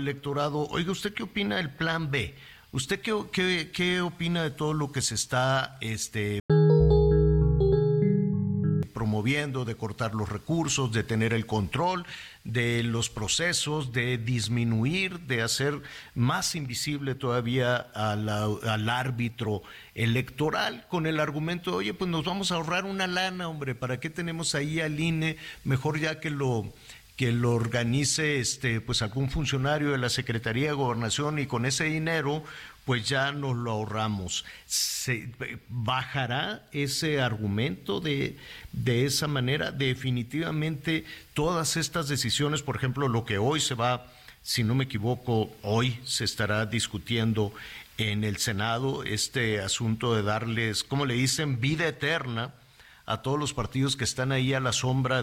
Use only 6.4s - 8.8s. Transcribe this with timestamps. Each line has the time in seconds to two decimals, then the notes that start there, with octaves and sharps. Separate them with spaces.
6.50 D#3 G#4
6.70 A#4
6.80 C2
6.90 G#4
7.11 D#3
7.41 C3
7.60 G4
7.72 D#3 G#4
8.02 G3
8.33 G#2
8.64 D#3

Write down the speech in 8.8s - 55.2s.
promoviendo, de cortar los recursos, de tener el control de los procesos, de disminuir, de hacer más invisible todavía al árbitro electoral con el argumento de, oye, pues nos vamos a ahorrar una lana, hombre, ¿para qué tenemos ahí al INE? Mejor ya que lo que lo organice este pues algún funcionario de la Secretaría de Gobernación y con ese dinero pues ya nos lo ahorramos. ¿Se bajará ese argumento de, de esa manera? Definitivamente todas estas decisiones, por ejemplo, lo que hoy se va, si no me equivoco, hoy se estará discutiendo en el Senado, este asunto de darles, como le dicen, vida eterna a todos los partidos que están ahí a la sombra